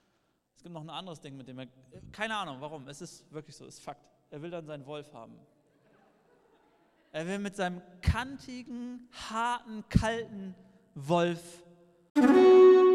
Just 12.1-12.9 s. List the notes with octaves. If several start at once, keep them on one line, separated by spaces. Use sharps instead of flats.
D4
B3
C#4
F#4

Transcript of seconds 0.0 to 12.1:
es gibt noch ein anderes Ding, mit dem er. Keine Ahnung, warum. Es ist wirklich so, es ist Fakt. Er will dann seinen Wolf haben. Er will mit seinem kantigen, harten, kalten Wolf